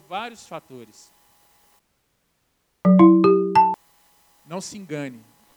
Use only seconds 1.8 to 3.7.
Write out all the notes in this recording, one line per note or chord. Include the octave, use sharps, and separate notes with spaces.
F#3
E4
G4
A5